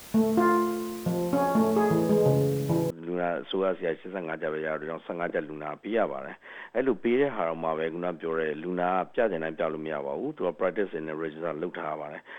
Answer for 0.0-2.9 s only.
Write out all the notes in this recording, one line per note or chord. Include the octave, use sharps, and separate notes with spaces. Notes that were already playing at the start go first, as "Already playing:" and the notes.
A3
F4
F3
C#4
A3
G#4
E3
G#3
C#3
E3